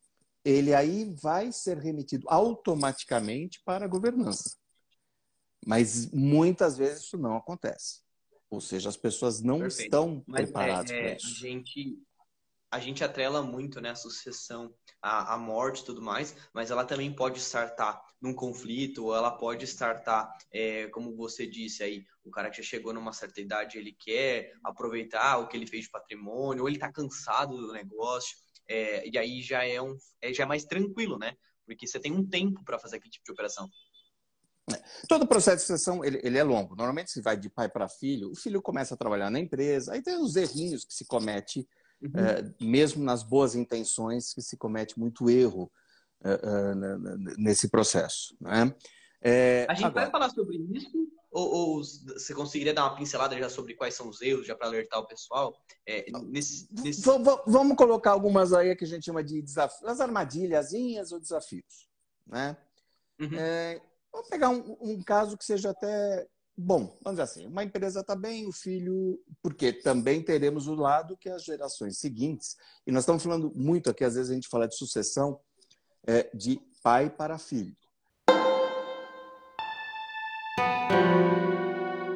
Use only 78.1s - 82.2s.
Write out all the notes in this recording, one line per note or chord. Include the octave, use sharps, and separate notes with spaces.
C5
A5
B3
F3 G3 F#4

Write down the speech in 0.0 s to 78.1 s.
ele aí vai ser remetido automaticamente para a governança. Mas muitas vezes isso não acontece. Ou seja, as pessoas não Perfeito. estão Mas preparadas é, é, para isso. A gente, a gente atrela muito né, a sucessão, a morte e tudo mais, mas ela também pode startar num conflito, ou ela pode startar, é, como você disse aí, o cara que já chegou numa certa idade, ele quer aproveitar o que ele fez de patrimônio, ou ele está cansado do negócio, é, e aí já é, um, é, já é mais tranquilo, né? Porque você tem um tempo para fazer aquele tipo de operação. Todo o processo de sucessão ele, ele, é longo. Normalmente se vai de pai para filho, o filho começa a trabalhar na empresa, aí tem os errinhos que se comete, uhum. é, mesmo nas boas intenções, que se comete muito erro é, é, nesse processo. Né? É, a gente agora... vai falar sobre isso? Ou, ou, você conseguiria dar uma pincelada já sobre quais são os erros, já para alertar o pessoal? É, nesse, nesse... Vamos colocar algumas aí que a gente chama de desafios, as armadilhazinhas ou desafios. Né? Uhum. É, Vamos pegar um, um caso que seja até bom. Vamos dizer assim, uma empresa está bem, o filho, porque também teremos o lado que as gerações seguintes, e nós estamos falando muito aqui, às vezes a gente fala de sucessão é, de pai para filho.